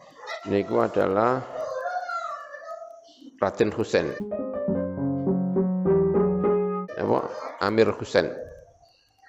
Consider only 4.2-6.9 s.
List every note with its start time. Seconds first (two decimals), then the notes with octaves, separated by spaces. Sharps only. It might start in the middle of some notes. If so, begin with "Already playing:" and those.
Already playing: G#3
4.31 D#5
4.39 C4
4.54 D5
4.68 F#2
4.75 C5
4.97 C#3
5.27 F#3
5.56 F#3
5.85 E2 G4
6.14 F#3 G#4
6.44 F#3 G#4